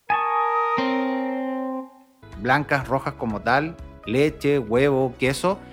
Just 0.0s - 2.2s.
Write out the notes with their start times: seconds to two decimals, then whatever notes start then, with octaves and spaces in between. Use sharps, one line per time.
0.10 A#4 G#5 A5 C#6 D#6
0.78 C4 C#5